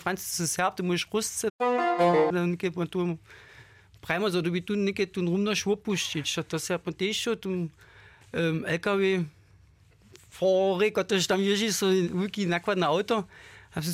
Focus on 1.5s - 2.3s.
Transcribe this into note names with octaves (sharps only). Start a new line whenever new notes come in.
B3
F4
F3
D#3